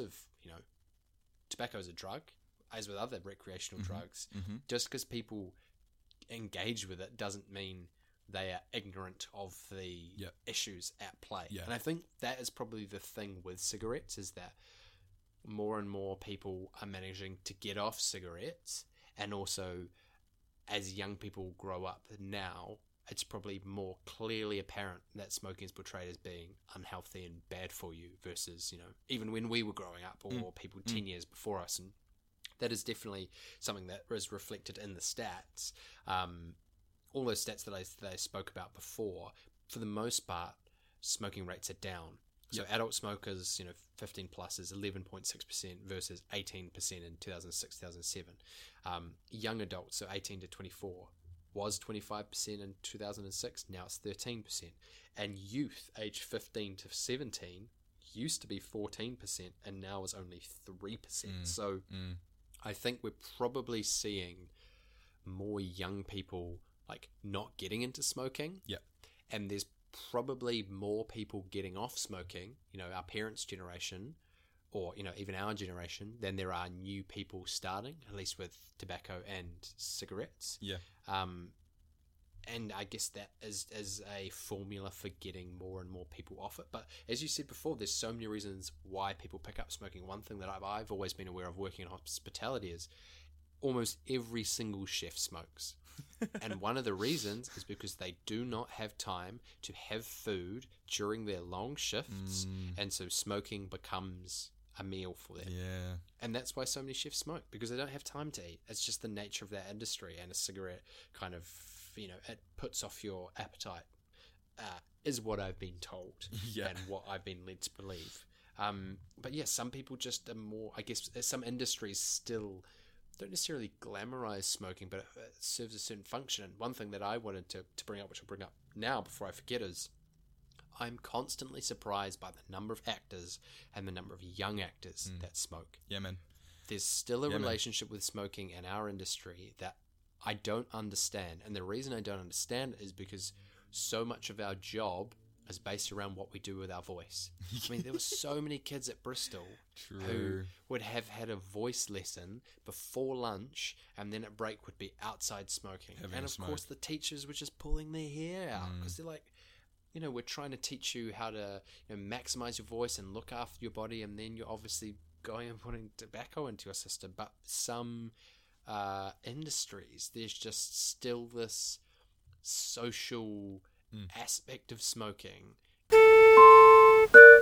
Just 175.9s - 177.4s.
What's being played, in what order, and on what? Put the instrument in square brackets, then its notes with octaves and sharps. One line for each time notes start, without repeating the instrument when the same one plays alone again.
[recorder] A4
[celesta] C6
[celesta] A#4 F#6 [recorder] D5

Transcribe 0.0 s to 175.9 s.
of you know tobacco is a drug as with other recreational drugs just because people engage with it doesn't mean they are ignorant of the Yep. issues at play. Yeah. and i think that is probably the thing with cigarettes is that more and more people are managing to get off cigarettes. And also as young people grow up now it's probably more clearly apparent that smoking is portrayed as being unhealthy and bad for you versus you know even when we were growing up or people 10 years before us. And that is definitely something that is reflected in the stats. Um, all those stats that I, that I spoke about before for the most part smoking rates are down so adult smokers, you know, 15 plus is 11.6% versus 18% in 2006, 2007. Um, young adults, so 18 to 24, was 25% in 2006. Now it's 13%. And youth, age 15 to 17, used to be 14% and now is only 3%. So I think we're probably seeing more young people like not getting into smoking Yeah. and there's probably more people getting off smoking, you know, our parents' generation, or you know, even our generation, than there are new people starting, at least with tobacco and cigarettes. Yeah. Um, and I guess that is is a formula for getting more and more people off it. But as you said before, there's so many reasons why people pick up smoking. One thing that I've, I've always been aware of working in hospitality is almost every single chef smokes. and one of the reasons is because they do not have time to have food during their long shifts. And so smoking becomes a meal for them. Yeah. And that's why so many chefs smoke because they don't have time to eat. It's just the nature of that industry. And a cigarette kind of, you know, it puts off your appetite, uh, is what I've been told Yeah. and what I've been led to believe. Um, but yeah, some people just are more, I guess, some industries still don't necessarily glamorize smoking, but it, it serves a certain function. And one thing that I wanted to, to bring up, which I'll bring up now before I forget, is I'm constantly surprised by the number of actors and the number of young actors mm. that smoke. Yeah, man. There's still a man. relationship with smoking in our industry that I don't understand. And the reason I don't understand it is because so much of our job is based around what we do with our voice. I mean, there were so many kids at Bristol who would have had a voice lesson before lunch and then at break would be outside smoking. Having and of smoke. course, the teachers were just pulling their hair out Mm. because they're like, you know, we're trying to teach you how to you know, maximize your voice and look after your body, and then you're obviously going and putting tobacco into your system. But some uh, industries, there's just still this social aspect of smoking